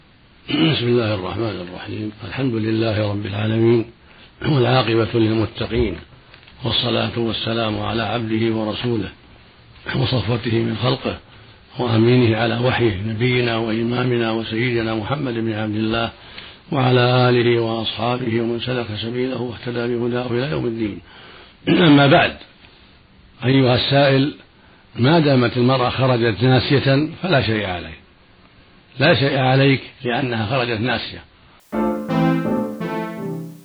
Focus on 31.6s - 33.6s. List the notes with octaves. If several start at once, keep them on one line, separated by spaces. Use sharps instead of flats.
A3 D4 F4 A4 C5
E3 A3 C4 E4 B4
B2 A3 D4 A4 C5
F3 A3 C4 E4 B4
C3 E3 G3 D4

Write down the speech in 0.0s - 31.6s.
بسم الله الرحمن الرحيم. الحمد لله رب العالمين والعاقبة للمتقين والصلاة والسلام على عبده ورسوله وصفوته من خلقه وأمينه على وحيه نبينا وإمامنا وسيدنا محمد بن عبد الله وعلى آله وأصحابه ومن سلك سبيله واهتدى بهداه إلى يوم الدين. أما بعد أيها السائل ما دامت المرأة خرجت ناسية فلا شيء عليه. لا شيء عليك لأنها خرجت ناسية.